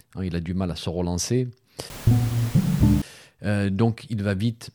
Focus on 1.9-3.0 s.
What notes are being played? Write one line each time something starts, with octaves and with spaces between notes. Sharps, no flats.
A#2 B3
D3 F3 G3
D2 A#2 G#3 D4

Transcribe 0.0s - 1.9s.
Il a du mal à se relancer.